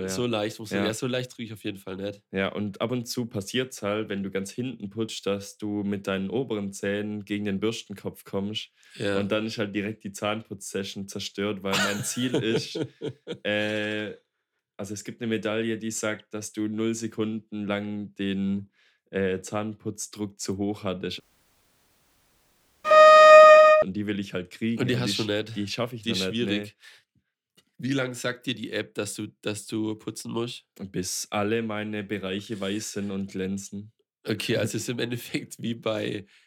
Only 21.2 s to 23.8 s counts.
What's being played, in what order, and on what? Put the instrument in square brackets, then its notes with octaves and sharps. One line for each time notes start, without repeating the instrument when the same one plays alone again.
[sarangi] D#5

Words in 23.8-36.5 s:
Und die will ich halt kriegen. Und die hast du nicht. Die schaffe ich die noch ist nicht. schwierig. Wie lange sagt dir die App, dass du, dass du putzen musst? Nee. Bis alle meine Bereiche weiß sind und glänzen. Okay, also es ist im Endeffekt wie bei